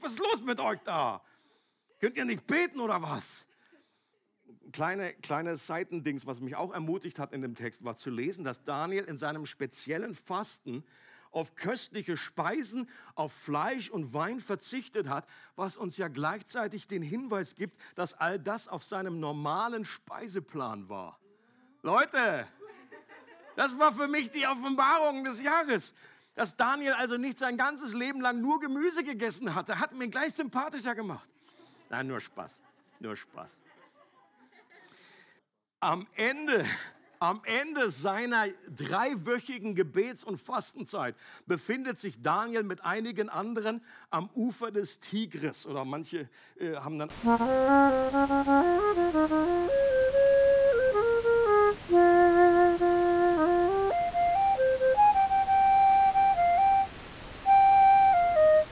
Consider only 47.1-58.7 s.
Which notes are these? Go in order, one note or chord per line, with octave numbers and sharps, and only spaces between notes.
A#3
A#3
C4
C#4
C4
C#4
C#4
C#4
F4
G#4
F4
D#4
D#4
F4
C#5
C5
C#5
A#4
C5
G#4
A#4
A#4
G#4
F4
F4
D#4
F4
G4
F5
F5
G5
C5
C5
G#5
G5
G5
G5
G5
F5
G5
G5
F5
D#5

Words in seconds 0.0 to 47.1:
Was ist los mit euch da? Könnt ihr nicht beten oder was? Kleine, kleine Seitendings, was mich auch ermutigt hat in dem Text, war zu lesen, dass Daniel in seinem speziellen Fasten auf köstliche Speisen, auf Fleisch und Wein verzichtet hat, was uns ja gleichzeitig den Hinweis gibt, dass all das auf seinem normalen Speiseplan war. Leute, das war für mich die Offenbarung des Jahres. Dass Daniel also nicht sein ganzes Leben lang nur Gemüse gegessen hatte, hat mir gleich sympathischer gemacht. Nein, nur Spaß, nur Spaß. Am Ende, am Ende seiner dreiwöchigen Gebets- und Fastenzeit befindet sich Daniel mit einigen anderen am Ufer des Tigris oder manche äh, haben einen